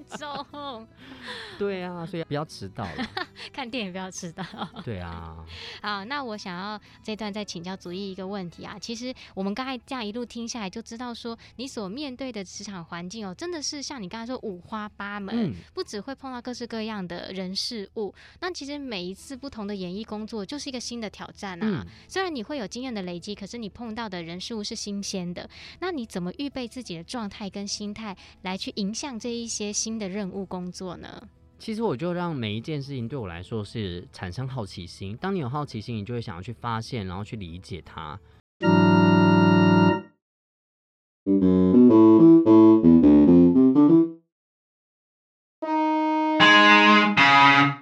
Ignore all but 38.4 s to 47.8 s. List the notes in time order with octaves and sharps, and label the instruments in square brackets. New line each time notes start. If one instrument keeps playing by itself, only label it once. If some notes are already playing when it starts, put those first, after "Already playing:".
[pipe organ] G#2 E3 F#3 D4 A#5 F6
[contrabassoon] G2
F#2
B2
A2
E3
A2
E2
D2
F2
C3
D3
E3
[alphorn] D#4
[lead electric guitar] G#3
C#3